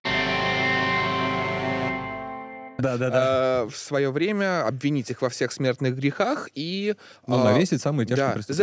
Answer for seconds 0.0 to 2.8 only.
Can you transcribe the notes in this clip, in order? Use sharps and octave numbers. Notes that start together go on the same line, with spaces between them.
G#1 C3 F#3 A3 C4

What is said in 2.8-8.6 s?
Да-да-да. а, в свое время обвинить их во всех смертных грехах и... Ну, а, навесить самые тяжкие да, преступления.